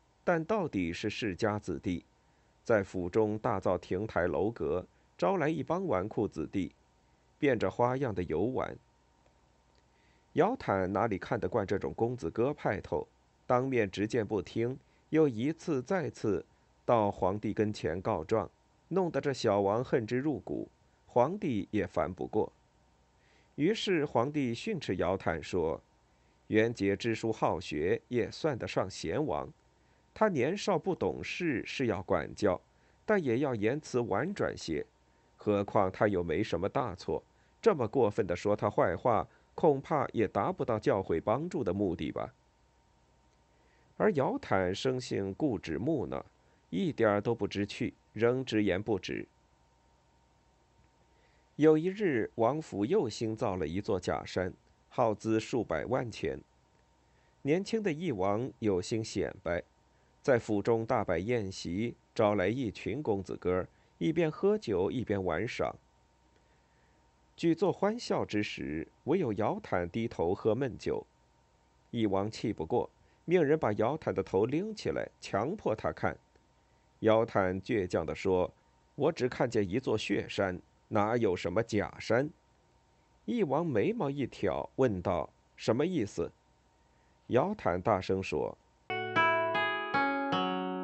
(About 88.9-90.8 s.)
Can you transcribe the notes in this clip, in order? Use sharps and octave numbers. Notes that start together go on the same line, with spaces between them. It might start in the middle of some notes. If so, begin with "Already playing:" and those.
Already playing: A2 F#4
E4
G#4
C#4
F#3